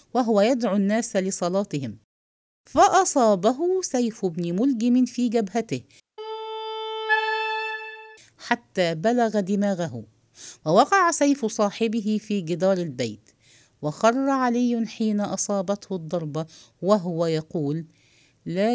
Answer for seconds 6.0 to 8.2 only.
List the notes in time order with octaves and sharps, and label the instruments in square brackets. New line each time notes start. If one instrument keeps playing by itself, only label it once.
[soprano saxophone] A4
[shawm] A5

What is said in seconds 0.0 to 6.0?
وهو يدعو الناس لصلاتهم. فأصابه سيف ابن ملجم في جبهته